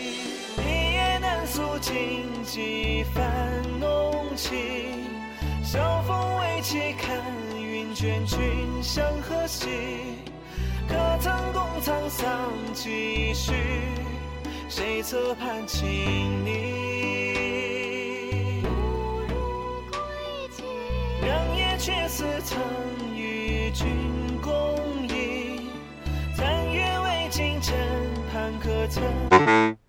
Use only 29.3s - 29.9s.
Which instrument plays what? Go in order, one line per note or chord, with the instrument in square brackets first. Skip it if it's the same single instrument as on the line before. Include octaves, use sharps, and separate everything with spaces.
[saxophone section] F#2
D3
A2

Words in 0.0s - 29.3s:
一夜难诉尽几番浓情。晓风未起，看云卷，君向何兮？可曾共沧桑几许？谁侧畔轻昵？良夜却似曾与君共饮。残月未尽，枕畔可曾